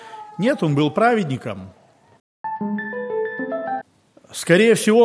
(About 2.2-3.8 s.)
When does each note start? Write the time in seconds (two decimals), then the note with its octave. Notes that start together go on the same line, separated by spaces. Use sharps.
2.44 A5
2.61 G#3
2.78 A6
2.93 B4
3.10 A4
3.25 A6
3.39 C4
3.52 E5
3.67 G5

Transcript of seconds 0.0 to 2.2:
Нет, он был праведником.